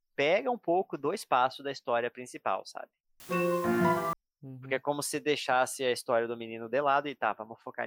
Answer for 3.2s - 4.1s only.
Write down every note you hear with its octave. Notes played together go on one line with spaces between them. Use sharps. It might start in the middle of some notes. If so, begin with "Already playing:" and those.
F3 F#4 C5 E7
C6
A#1 F4
E3 B5
G4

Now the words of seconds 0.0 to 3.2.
pega um pouco do espaço da história principal, sabe?